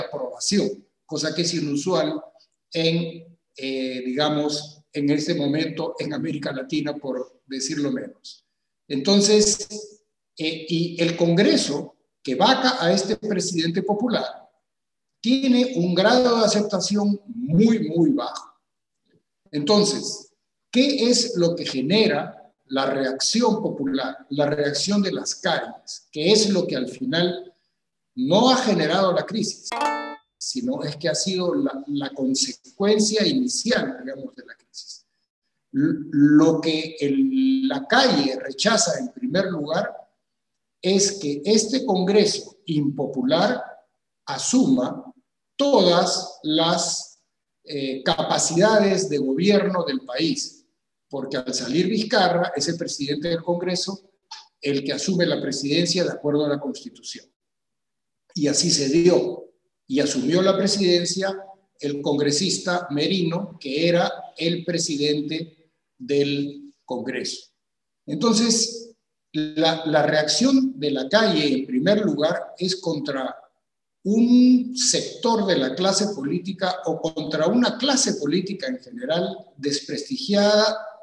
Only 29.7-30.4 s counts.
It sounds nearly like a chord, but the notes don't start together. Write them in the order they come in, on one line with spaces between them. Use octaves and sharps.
A#3 C#4 D4 A4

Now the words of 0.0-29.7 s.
aprobación, cosa que es inusual en, eh, digamos, en este momento en América Latina, por decirlo menos. Entonces, eh, y el Congreso que vaca a este presidente popular tiene un grado de aceptación muy, muy bajo. Entonces, ¿qué es lo que genera la reacción popular, la reacción de las calles, que es lo que al final no ha generado la crisis,